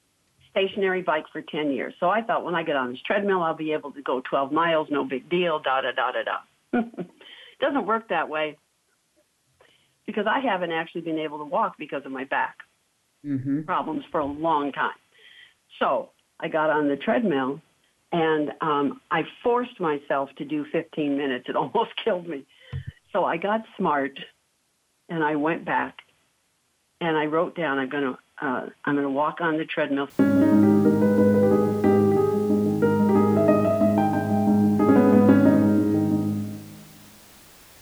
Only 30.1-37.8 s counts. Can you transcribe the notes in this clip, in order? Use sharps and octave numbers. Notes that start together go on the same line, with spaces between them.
G#2 C#4
G#3
D#4
G#2
G4
D#3
G#2 A#4
G#3 B4
G#2 B4
D#3 B4
G4
G#2 G#4
G#3
G#2 G4
D#3
G4
G#2 G#4
G#3
G#2
D#3
G#2 A#4
G#3
G4
G#2 G#4
D#3 E5
G#2 D#5
G#3 E5
G#2 E5
D#3 G5
G#2 G5
G#3
G#2
D#3
G#2 G#4
C#4
G#3 B3
G#2 B3
D#3 C#4
G#2 D#4
G#3
G#2
D#3
G#2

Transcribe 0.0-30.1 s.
stationary bike for 10 years. So I thought when I get on this treadmill, I'll be able to go 12 miles, no big deal, da da da da da. Doesn't work that way because I haven't actually been able to walk because of my back mm-hmm. problems for a long time. So I got on the treadmill and um, I forced myself to do 15 minutes. It almost killed me. So I got smart, and I went back, and I wrote down I'm going to uh, I'm going to walk on the treadmill